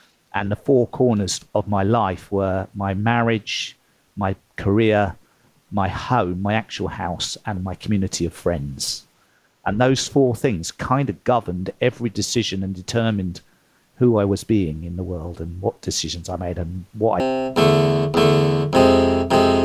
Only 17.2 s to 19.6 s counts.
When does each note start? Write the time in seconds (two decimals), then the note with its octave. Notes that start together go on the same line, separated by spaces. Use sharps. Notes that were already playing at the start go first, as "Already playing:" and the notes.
Already playing: C3
17.56 E2 D3 A3
18.14 E2 D3 A3
18.73 F2 C3 G#3
19.31 F2 C3 G#3